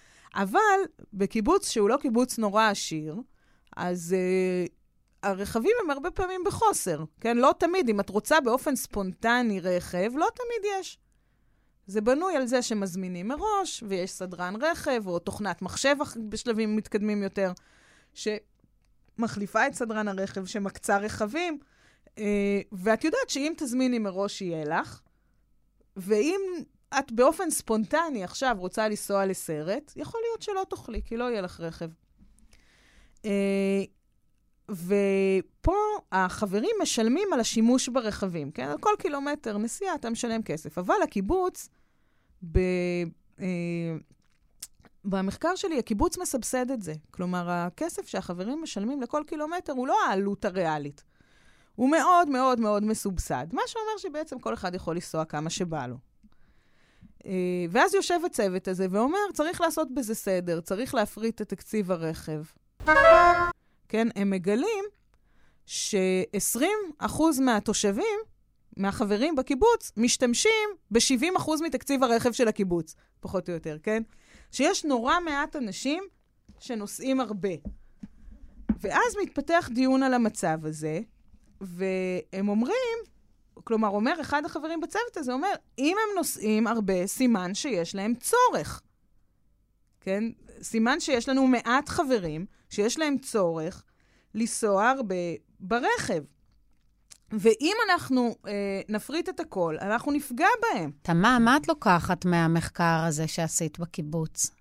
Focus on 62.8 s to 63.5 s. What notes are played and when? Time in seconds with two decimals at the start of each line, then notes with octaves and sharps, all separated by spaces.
62.88 D#4
62.96 C#5
63.03 E5
63.11 F4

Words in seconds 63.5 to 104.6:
כן, הם מגלים ש-20% מהתושבים, מהחברים בקיבוץ, משתמשים ב-70% מתקציב הרכב של הקיבוץ, פחות או יותר, כן? שיש נורא מעט אנשים שנוסעים הרבה. ואז מתפתח דיון על המצב הזה, והם אומרים, כלומר, אומר אחד החברים בצוות הזה, אומר, אם הם נוסעים הרבה, סימן שיש להם צורך. כן? סימן שיש לנו מעט חברים שיש להם צורך לנסוע הרבה ברכב. ואם אנחנו אה, נפריט את הכל, אנחנו נפגע בהם. תמה, מה את לוקחת מהמחקר הזה שעשית בקיבוץ?